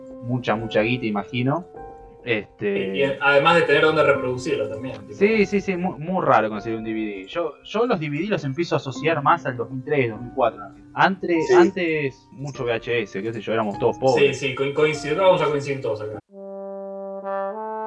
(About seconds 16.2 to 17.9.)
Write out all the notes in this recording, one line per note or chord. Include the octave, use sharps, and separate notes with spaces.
G3
G3
A3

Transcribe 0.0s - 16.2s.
mucha, mucha guita, imagino. Este... Y además de tener donde reproducirlo también. tipo. Sí, sí, sí, muy, muy raro conseguir un DVD. Yo, yo los DVD los empiezo a asociar más al 2003, 2004. Antes, Sí. antes mucho VHS, qué sé yo, éramos todos pobres. Sí, sí, co- coincido. Vamos a coincidir todos acá.